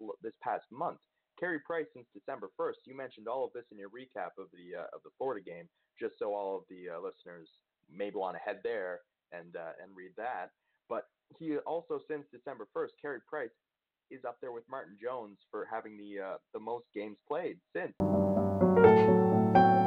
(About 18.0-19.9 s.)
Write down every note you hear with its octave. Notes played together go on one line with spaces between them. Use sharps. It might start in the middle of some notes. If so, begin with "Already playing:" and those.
Already playing: G2 D#3 F#3
G2
G2
F#3
A#4
A2 A4
F#3
A2
F#3 G5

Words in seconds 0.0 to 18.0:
this past month. Carey Price since December 1st. You mentioned all of this in your recap of the uh, of the Florida game, just so all of the uh, listeners may want to head there and uh, and read that. But he also since December 1st, Carey Price is up there with Martin Jones for having the uh, the most games played since.